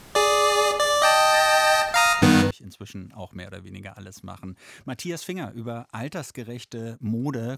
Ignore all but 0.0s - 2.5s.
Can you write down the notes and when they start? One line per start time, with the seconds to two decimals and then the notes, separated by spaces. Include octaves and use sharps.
0.15 G#4 D5
0.80 D5
1.02 D#5 G5 A5
1.94 F5 A#5 D#6
2.22 G2 D#3 B3